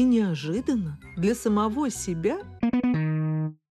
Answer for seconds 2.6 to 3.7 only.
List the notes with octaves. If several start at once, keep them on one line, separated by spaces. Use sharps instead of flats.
A#3
B3
B3
D#3